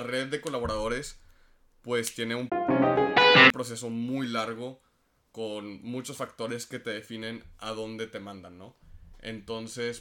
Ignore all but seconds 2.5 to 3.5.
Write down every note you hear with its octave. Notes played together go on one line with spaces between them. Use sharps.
F4
C3 C#4
G4 D#5
G#4
B4
C3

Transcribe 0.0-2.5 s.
red de colaboradores pues tiene un